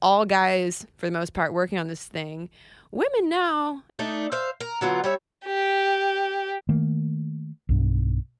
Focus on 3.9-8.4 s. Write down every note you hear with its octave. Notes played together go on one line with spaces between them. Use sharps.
A3 D4 D#4
C5 E5 F5
A#4
D3 F#3 B3 F4
G3 C#5 E5
G4
D#3 A3 A#3
B1 G2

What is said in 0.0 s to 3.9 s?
all guys for the most part working on this thing women now